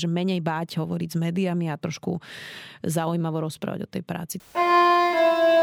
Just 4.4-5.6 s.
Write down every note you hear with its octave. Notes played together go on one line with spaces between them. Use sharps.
F4
E4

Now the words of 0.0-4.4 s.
že menej báť hovoriť s médiami a trošku zaujímavo rozprávať o tej práci.